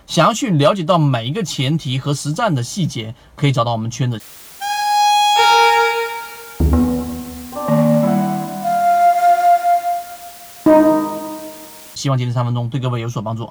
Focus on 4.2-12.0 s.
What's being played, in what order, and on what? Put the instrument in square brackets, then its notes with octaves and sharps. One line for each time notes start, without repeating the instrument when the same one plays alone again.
[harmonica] G#5
[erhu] A#4
[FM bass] D#2
B3
[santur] C4 D4
[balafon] D#3 A#3
[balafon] G3 [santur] E4 F#5
[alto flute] F5
[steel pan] D#4